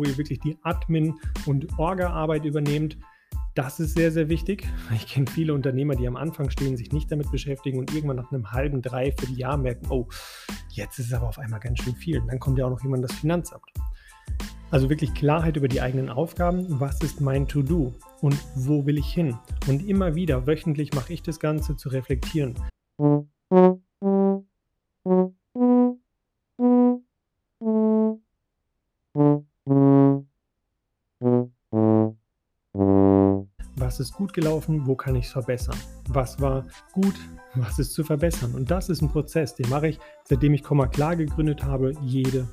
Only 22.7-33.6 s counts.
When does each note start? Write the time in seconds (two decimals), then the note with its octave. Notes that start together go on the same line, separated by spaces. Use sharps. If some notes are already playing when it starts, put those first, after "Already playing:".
23.00 D3
23.52 F#3
24.03 G3
25.06 F#3
25.57 B3
26.60 B3
27.63 A3
29.16 D3
29.68 C#3
31.23 B2
31.73 A2
32.76 G2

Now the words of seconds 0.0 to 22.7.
ihr wirklich die Admin- und Orga-Arbeit übernehmt, das ist sehr, sehr wichtig. Ich kenne viele Unternehmer, die am Anfang stehen, sich nicht damit beschäftigen und irgendwann nach einem halben, dreiviertel Jahr merken, oh, jetzt ist es aber auf einmal ganz schön viel. Und dann kommt ja auch noch jemand das Finanzamt. Also wirklich Klarheit über die eigenen Aufgaben. Was ist mein To-Do und wo will ich hin? Und immer wieder wöchentlich mache ich das Ganze zu reflektieren.